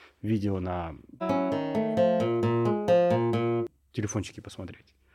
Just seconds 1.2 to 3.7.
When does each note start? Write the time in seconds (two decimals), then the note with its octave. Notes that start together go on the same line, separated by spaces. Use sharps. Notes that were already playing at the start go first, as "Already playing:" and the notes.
Already playing: F#3 E4
1.29 C#4
1.52 D#3
1.75 A3
1.97 F3
2.20 A#2
2.43 A#2
2.65 G#3
2.88 F3
3.10 A#2
3.33 A#2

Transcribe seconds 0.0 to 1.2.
видео на